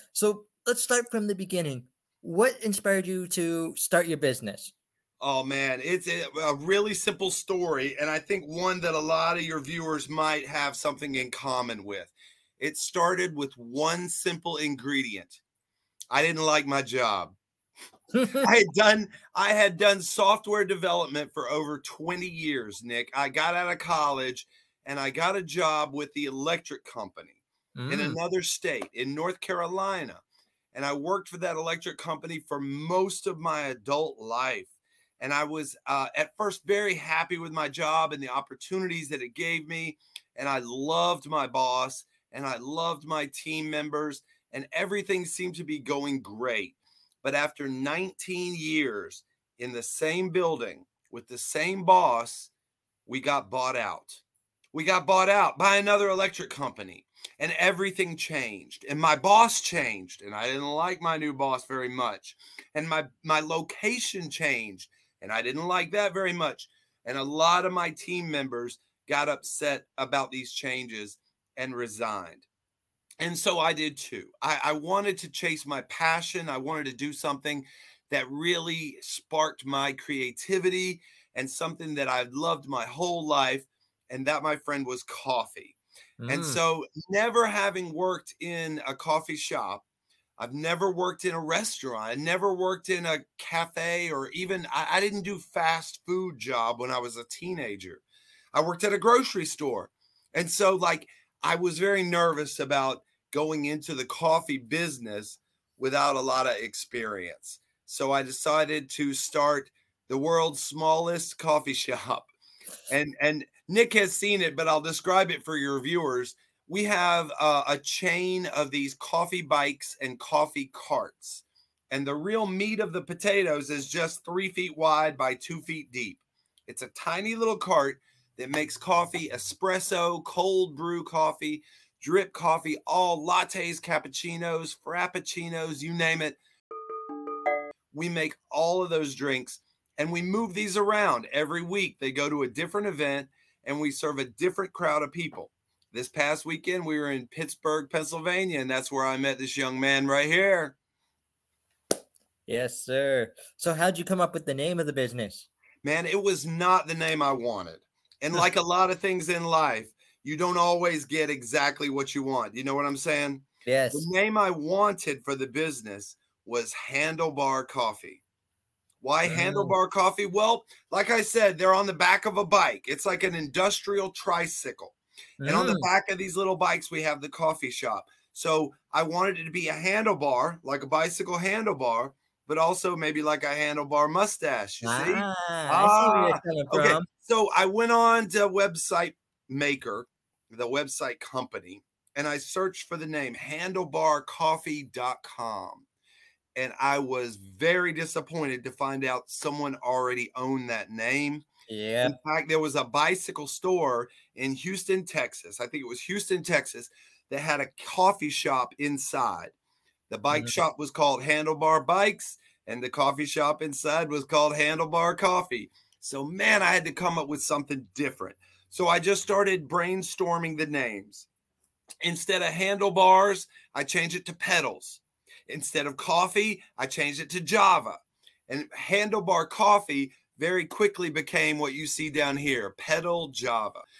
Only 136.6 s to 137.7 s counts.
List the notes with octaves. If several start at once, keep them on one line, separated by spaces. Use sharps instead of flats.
A4
A4
D4
A4
A4 D5 F#5